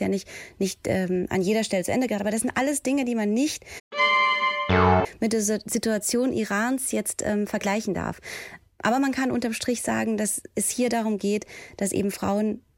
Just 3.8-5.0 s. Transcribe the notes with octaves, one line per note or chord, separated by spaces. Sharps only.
D5 C6
F#2 A4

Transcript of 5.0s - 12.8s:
mit der Situation Irans jetzt ähm, vergleichen darf. Aber man kann unterm Strich sagen, dass es hier darum geht, dass eben Frauen